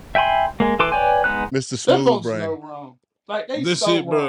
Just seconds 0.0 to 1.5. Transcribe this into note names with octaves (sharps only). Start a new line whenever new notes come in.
E5 G5 G#5 B5 C6
G#3 A#3
E3 A4 B4 C6 D6
B4 C#5 D5 G5 G#5
G#3 B3 D#4 F#6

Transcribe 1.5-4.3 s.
Mr. Them Smooth folks Brain. know wrong. Like they This so shit, bro.